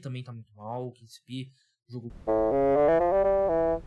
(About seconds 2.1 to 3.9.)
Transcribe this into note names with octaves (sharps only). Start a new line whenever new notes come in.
A2
C#3
D3
E3
F3
G3
G3
E3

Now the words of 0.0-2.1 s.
também tá muito mal. O KCP jogou